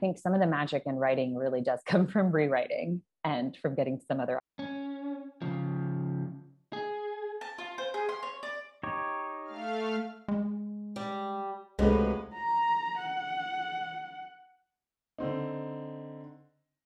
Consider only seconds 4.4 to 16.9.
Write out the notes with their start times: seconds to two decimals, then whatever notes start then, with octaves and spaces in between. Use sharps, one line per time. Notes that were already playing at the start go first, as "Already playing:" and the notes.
4.59 C#4
5.42 C#3 F3
6.73 G#4
7.41 A5
7.58 F4
7.78 C5
7.94 G#4
8.09 C6
8.23 C#5
8.43 D5
8.83 D#4 G4 C#5
9.45 A3 F5 F6
10.28 G#3
10.96 G3
11.79 C#2 C3 F3 F#3 G#3 A3 B4
12.33 A#5
12.98 F#5
15.18 D3 C4 D#4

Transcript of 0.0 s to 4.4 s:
think some of the magic in writing really does come from rewriting and from getting some other